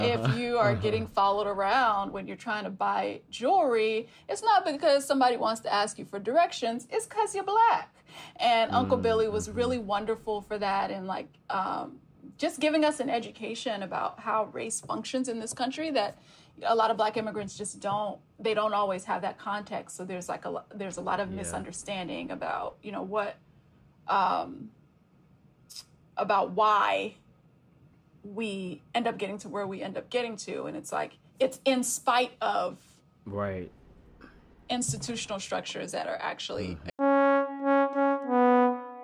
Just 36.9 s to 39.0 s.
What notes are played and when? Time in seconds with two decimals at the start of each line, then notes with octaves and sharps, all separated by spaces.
37.00 C#4
37.62 C#4
37.95 C#4
38.26 B3